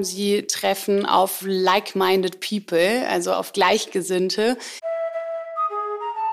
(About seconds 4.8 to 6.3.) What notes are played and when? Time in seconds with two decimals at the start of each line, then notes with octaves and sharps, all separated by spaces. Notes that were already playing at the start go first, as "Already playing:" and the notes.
4.83 E5
5.13 E5
5.56 D#6
5.70 G#4
6.00 A#5
6.15 A5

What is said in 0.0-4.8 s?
sie treffen auf like-minded people, also auf Gleichgesinnte,